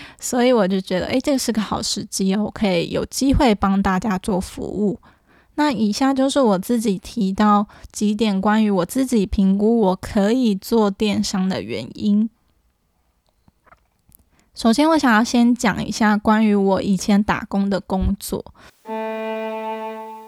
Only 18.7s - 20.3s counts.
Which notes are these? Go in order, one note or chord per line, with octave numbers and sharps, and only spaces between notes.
A3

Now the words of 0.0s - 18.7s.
所以我就觉得，诶，这个是个好时机哦，我可以有机会帮大家做服务。那以下就是我自己提到几点关于我自己评估我可以做电商的原因。首先，我想要先讲一下关于我以前打工的工作。